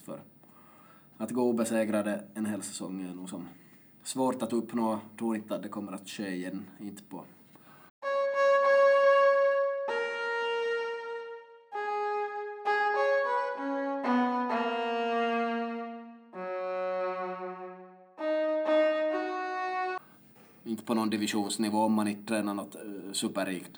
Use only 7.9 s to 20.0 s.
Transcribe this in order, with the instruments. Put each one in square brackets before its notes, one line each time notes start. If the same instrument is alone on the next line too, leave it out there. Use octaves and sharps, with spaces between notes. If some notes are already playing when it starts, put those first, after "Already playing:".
[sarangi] C#5
C#5
C#5
A#4
G#4
G#4
C#5
B4
C#4
B3
A#3
F#3
D#4
D#4
F#4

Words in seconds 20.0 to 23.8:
inte på någon divisionsnivå om man inte tränar något eh, superrikt